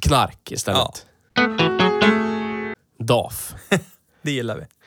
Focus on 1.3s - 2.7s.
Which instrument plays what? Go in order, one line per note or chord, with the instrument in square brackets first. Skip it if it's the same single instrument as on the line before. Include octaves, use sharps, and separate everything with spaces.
[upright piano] A3 [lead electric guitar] B3
[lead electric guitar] E3 [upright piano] F#4
[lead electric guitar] F#3 [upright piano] G#4
[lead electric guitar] G#3 [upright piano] A3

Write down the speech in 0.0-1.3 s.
Knark istället.